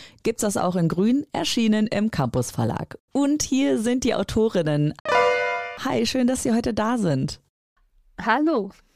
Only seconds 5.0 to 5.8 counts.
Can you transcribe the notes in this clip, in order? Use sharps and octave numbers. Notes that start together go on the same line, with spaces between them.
B4 D5 D#5 F5